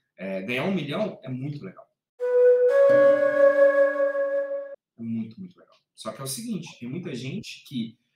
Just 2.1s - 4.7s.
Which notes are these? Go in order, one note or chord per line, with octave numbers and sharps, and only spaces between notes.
B4
C#5
D4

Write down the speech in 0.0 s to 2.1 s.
É, ganhar um milhão é muito legal.